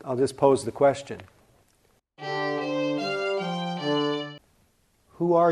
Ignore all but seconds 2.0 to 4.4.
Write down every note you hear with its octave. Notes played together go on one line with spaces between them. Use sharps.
D3 G4
D3 C5
G3 F5
F3 G5
D3 D5